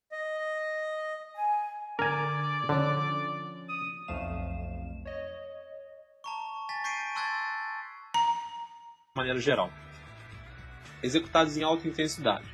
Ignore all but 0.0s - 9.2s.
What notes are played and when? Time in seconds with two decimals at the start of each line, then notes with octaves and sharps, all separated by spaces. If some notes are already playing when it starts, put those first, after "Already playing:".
0.12 D#5
1.35 G#5
1.99 D3 A#4 D5 G#5
2.69 D3 F3 C#4
3.69 D#6
4.08 B1 F2 F3 A3 F5 E7
5.05 C#5 D#5
6.24 A5 A#5 C#6
6.69 G#5 A6 B6
6.84 C#6 G6 B6 C7 D7 D#7
7.15 A5 C6 E6 F#6 G#6 A6
8.14 A#5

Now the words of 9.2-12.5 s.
maneira geral. Executados em alta intensidade.